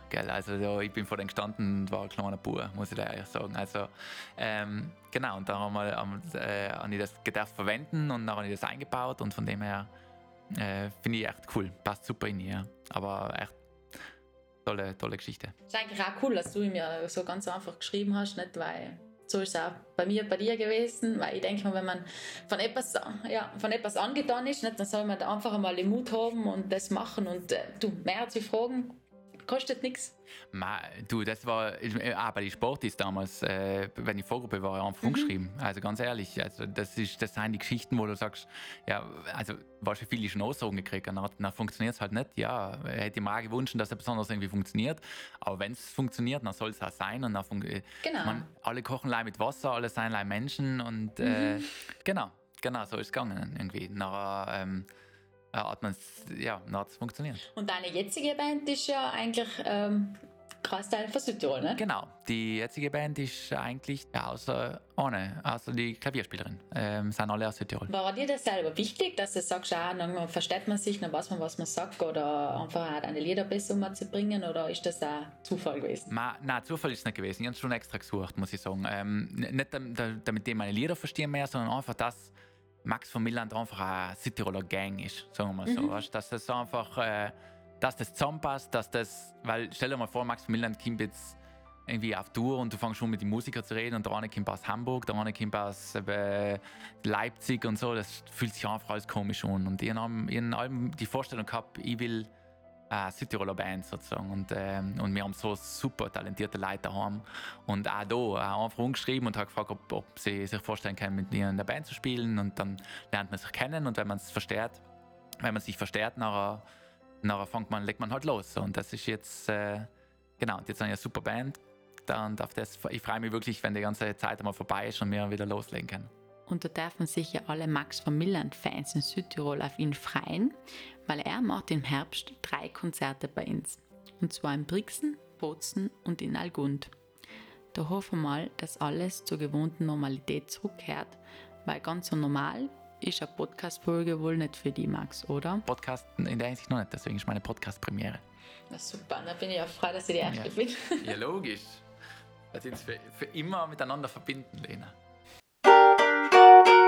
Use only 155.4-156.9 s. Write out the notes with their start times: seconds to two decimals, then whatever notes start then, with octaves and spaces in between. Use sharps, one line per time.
155.64 D4 G4 A#4
155.98 D4 G4 A#4
156.32 F#4 A#4 D5 F#5
156.65 F#4 A#4 D5 F#5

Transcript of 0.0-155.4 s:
Gell? Also so, ich bin vor dem gestanden und war ein kleiner Bub, muss ich da ehrlich sagen. Also ähm, genau, und dann haben wir, haben, äh, habe ich das gedacht verwenden und dann habe ich das eingebaut und von dem her äh, finde ich echt cool. Passt super in ihr. Aber echt tolle, tolle Geschichte. Es ist eigentlich auch cool, dass du mir so ganz einfach geschrieben hast, nicht weil so ist es auch bei mir, bei dir gewesen, weil ich denke mal, wenn man von etwas, ja, von etwas angetan ist, nicht, dann soll man da einfach einmal den Mut haben und das machen und äh, du, mehr zu fragen, kostet nichts. Du, das war äh, auch bei den Sportis damals, äh, wenn ich Vorgruppe war, einfach mhm. umgeschrieben. Also ganz ehrlich, also das, ist, das sind die Geschichten, wo du sagst, ja, also wahrscheinlich viele schon Aussagen gekriegt, dann, dann funktioniert es halt nicht. Ja, hätte ich mir auch gewünscht, dass es besonders irgendwie funktioniert. Aber wenn es funktioniert, dann soll es auch sein. Und dann äh, genau. Man, alle kochen leid mit Wasser, alle sind leid Menschen und äh, mhm. genau, genau, so ist es gegangen irgendwie. Nachher, ähm, hat man ja, hat es funktioniert. Und deine jetzige Band ist ja eigentlich ähm, Großteil von Südtirol, ne? Genau, die jetzige Band ist eigentlich ja, außer ohne, außer die Klavierspielerin, ähm, sind alle aus Südtirol. War dir das selber wichtig, dass du sagst, ah, dann versteht man sich, dann weiß man, was man sagt oder einfach auch deine Lieder besser umzubringen oder ist das auch Zufall gewesen? Ma, nein, Zufall ist es nicht gewesen. Ich habe es schon extra gesucht, muss ich sagen. Ähm, nicht damit ich meine Lieder verstehe mehr, sondern einfach das, Max von Milland einfach eine Südtiroler Gang ist, sagen wir mal so. Mhm. Weißt, dass das einfach, äh, dass das zusammenpasst, dass das, weil stell dir mal vor, Max von Milland kommt jetzt irgendwie auf Tour und du fängst schon mit den Musikern zu reden und der eine kommt aus Hamburg, der andere kommt aus äh, Leipzig und so, das fühlt sich einfach alles komisch an. Und ich habe die Vorstellung gehabt, ich will äh, Südtiroler Band sozusagen. Und, ähm, und wir haben so super talentierte Leute daheim. Und auch da auch einfach umgeschrieben und habe gefragt, ob, ob, sie sich vorstellen können, mit mir in der Band zu spielen. Und dann lernt man sich kennen und wenn man es versteht, wenn man sich versteht, nachher, nachher fängt man, legt man halt los. Und das ist jetzt, äh, genau, und jetzt eine super Band. Und auf das, ich freue mich wirklich, wenn die ganze Zeit einmal vorbei ist und wir wieder loslegen können. Und da dürfen sich ja alle Max von Milland-Fans in Südtirol auf ihn freuen, weil er macht im Herbst drei Konzerte bei uns. Und zwar in Brixen, Bozen und in Algund. Da hoffen wir mal, dass alles zur gewohnten Normalität zurückkehrt, weil ganz so normal ist eine Podcast-Folge wohl nicht für die, Max, oder? Podcast in der Hinsicht noch nicht, deswegen ist meine Podcast-Premiere. Na super, da bin ich auch froh, dass ich die erste ja. bin. ja, logisch. Dass wir uns für, für immer miteinander verbinden, Lena.